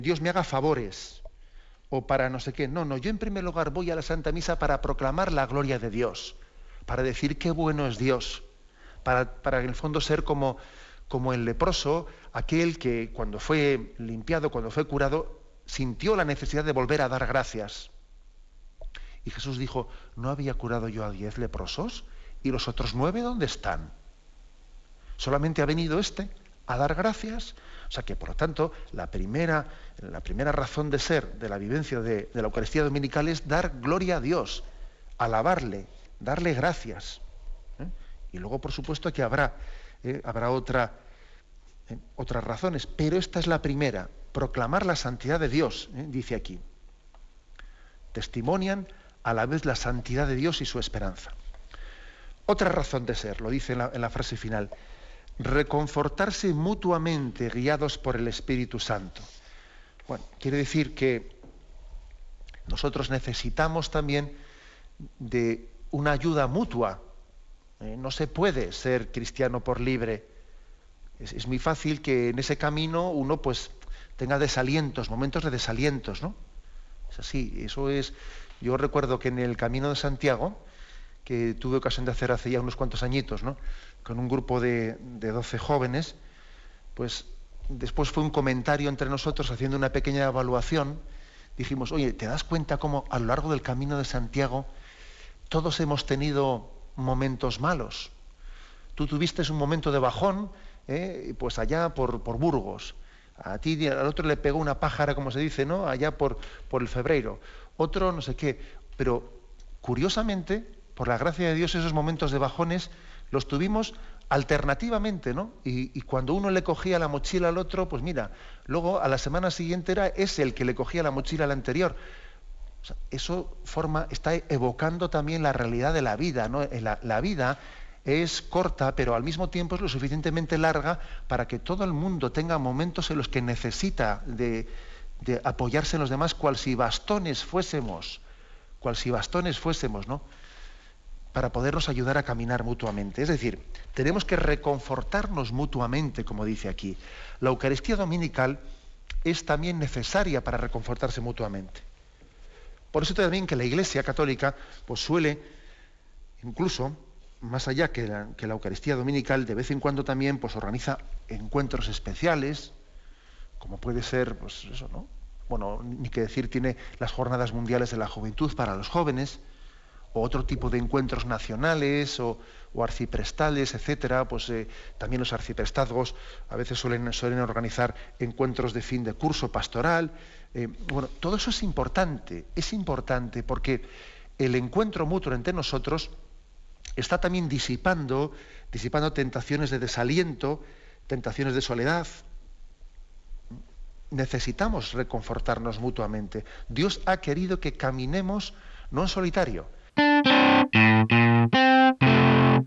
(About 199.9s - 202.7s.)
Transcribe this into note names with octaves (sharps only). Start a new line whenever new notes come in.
D4
C4 D4
A2
A#2
C4
C3 A3